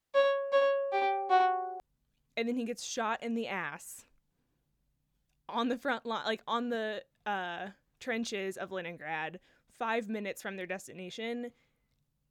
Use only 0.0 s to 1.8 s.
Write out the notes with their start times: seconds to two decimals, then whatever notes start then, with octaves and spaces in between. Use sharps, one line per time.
0.14 C#5
0.53 C#5
0.92 G4
1.30 F#4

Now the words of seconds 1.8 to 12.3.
and then he gets shot in the ass on the front line like on the uh trenches of Leningrad 5 minutes from their destination.